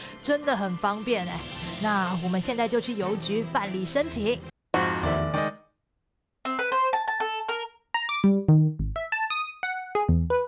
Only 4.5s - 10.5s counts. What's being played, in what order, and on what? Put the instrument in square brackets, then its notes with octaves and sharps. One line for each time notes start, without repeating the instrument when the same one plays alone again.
[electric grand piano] F2 G#2 F3 [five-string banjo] F#4
[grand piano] F1 D5 [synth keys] E2 D#3 E5
[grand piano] D#3 G#3 [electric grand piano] D5 D#5 [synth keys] G#5
[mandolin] C4
B4
C5
A5
A5
A4
A#4
[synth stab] A#5
D6
G3
D#3
G#1
E5
A5
D#6
F#5
G#4
E2
B4